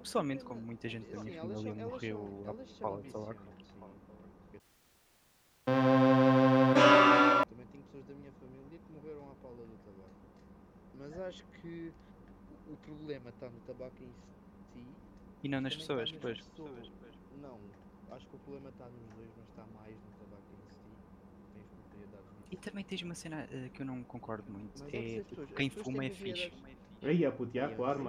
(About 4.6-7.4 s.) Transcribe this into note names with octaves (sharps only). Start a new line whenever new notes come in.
C3
B2 G3 C#4 D4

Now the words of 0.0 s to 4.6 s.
pessoalmente, como muita gente da minha família elas morreu à fala de tabaco. Eu